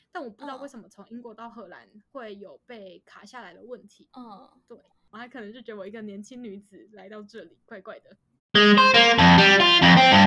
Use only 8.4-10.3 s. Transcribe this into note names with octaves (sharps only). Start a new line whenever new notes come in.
G#3
C5
A#3
F2
G3
F4
F2
C4
G2